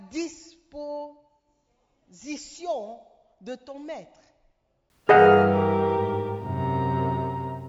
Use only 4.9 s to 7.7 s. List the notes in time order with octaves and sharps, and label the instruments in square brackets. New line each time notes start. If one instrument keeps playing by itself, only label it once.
[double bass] G2 E3 [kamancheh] A#3 F6 [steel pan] G#4 D#5 F#5
[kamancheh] G4 A#4
[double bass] G#2
[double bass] F#2 C3 [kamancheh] A#5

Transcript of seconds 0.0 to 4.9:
disposition de ton maître.